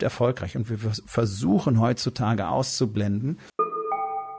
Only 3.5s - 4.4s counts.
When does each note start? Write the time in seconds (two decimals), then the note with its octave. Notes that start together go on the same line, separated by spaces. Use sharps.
3.59 A4
3.92 G5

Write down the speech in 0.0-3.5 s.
erfolgreich und wir versuchen heutzutage auszublenden,